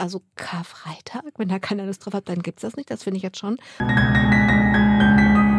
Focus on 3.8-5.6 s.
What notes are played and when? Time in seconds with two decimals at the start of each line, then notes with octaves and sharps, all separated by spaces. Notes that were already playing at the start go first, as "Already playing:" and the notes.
Already playing: C#2 B2 G#6
3.89 A#6
3.97 C#2 G#6
4.15 A#6
4.23 G#3
4.32 B6
4.48 C#2 A#6
4.74 G#3 G#6
5.00 C#2 G6
5.18 B6
5.26 C#2
5.35 D#6